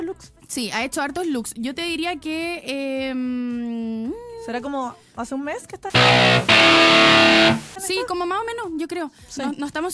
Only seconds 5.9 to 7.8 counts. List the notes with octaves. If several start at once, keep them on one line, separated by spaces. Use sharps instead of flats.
B1
D2 A2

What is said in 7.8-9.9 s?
en Sí, esto? como más o menos, yo creo. Sí. No, no estamos